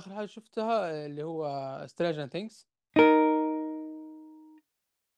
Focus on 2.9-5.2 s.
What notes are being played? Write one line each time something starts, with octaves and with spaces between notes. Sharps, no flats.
D#4 A#4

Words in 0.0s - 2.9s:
آخر حاجة شفتها اللي هو Stranger Things